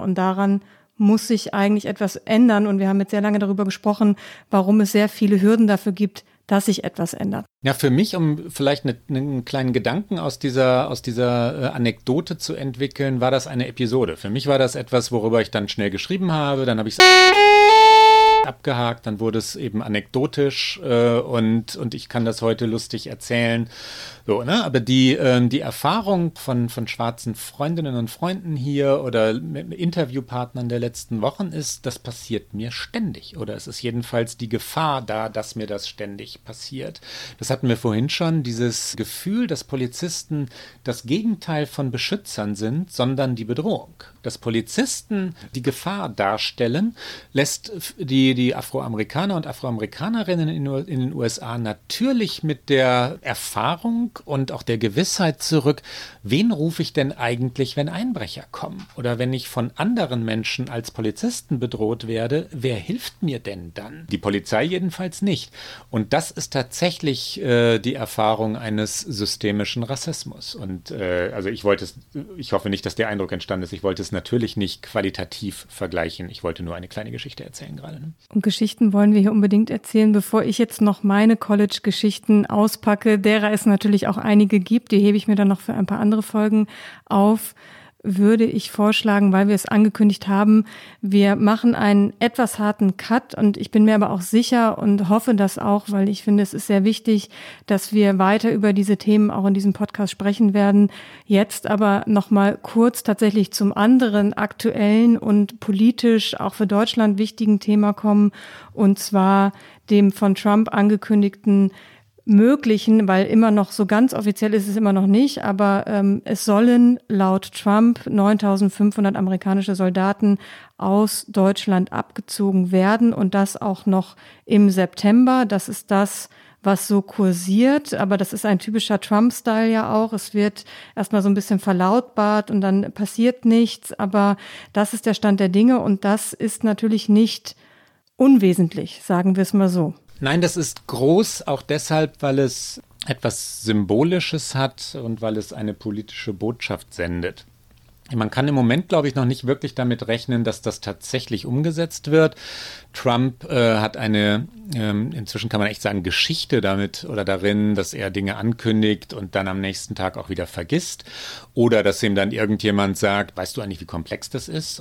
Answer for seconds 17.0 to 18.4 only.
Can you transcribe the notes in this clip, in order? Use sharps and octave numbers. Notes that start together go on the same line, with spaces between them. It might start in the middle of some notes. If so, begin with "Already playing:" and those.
Already playing: F#4
G#4
A4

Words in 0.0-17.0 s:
Und daran muss sich eigentlich etwas ändern. Und wir haben jetzt sehr lange darüber gesprochen, warum es sehr viele Hürden dafür gibt, dass sich etwas ändert. Ja, für mich, um vielleicht eine, einen kleinen Gedanken aus dieser, aus dieser äh, Anekdote zu entwickeln, war das eine Episode. Für mich war das etwas, worüber ich dann schnell geschrieben habe, dann habe ich es